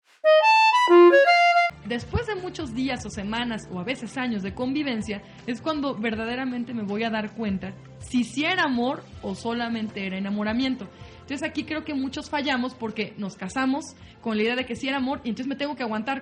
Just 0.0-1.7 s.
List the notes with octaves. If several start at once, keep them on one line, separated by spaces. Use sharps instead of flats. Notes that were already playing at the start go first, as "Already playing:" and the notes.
D#5
A5
B5
F4
C#5
F5
F5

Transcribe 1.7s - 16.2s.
después de muchos días o semanas o a veces años de convivencia, es cuando verdaderamente me voy a dar cuenta si sí era amor o solamente era enamoramiento. Entonces aquí creo que muchos fallamos porque nos casamos con la idea de que sí era amor y entonces me tengo que aguantar.